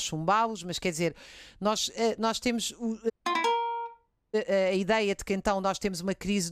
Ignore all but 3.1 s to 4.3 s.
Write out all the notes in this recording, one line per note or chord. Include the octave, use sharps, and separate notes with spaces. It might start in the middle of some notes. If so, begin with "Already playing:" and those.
F4
E4
A#4